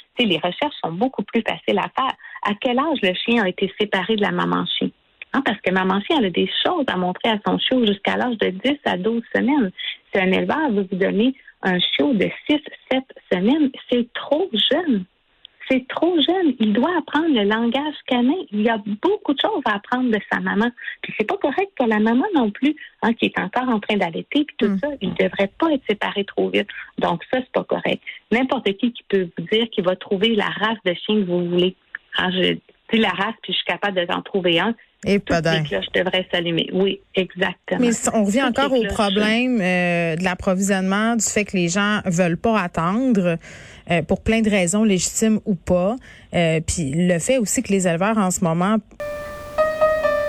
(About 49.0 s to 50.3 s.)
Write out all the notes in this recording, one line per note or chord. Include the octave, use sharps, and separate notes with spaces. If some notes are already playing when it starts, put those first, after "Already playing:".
Already playing: D5
D#5
D#5
D5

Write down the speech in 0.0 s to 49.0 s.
Tu les recherches sont beaucoup plus faciles à faire. À quel âge le chien a été séparé de la maman chien? Hein, parce que maman chien, elle a des choses à montrer à son chiot jusqu'à l'âge de 10 à 12 semaines. Si un éleveur veut vous donner un chiot de 6, 7 semaines, c'est trop jeune c'est trop jeune. Il doit apprendre le langage canin. Il y a beaucoup de choses à apprendre de sa maman. Puis c'est pas correct que la maman non plus, hein, qui est encore en train d'allaiter, puis tout ça, il devrait pas être séparé trop vite. Donc ça, c'est pas correct. N'importe qui qui peut vous dire qu'il va trouver la race de chien que vous voulez. Hein, je dis la race, puis je suis capable de en trouver un. Et pas les cloches devraient s'allumer. Oui, exactement. Mais on revient encore au problème euh, de l'approvisionnement, du fait que les gens veulent pas attendre euh, pour plein de raisons légitimes ou pas. Euh, puis le fait aussi que les éleveurs en ce moment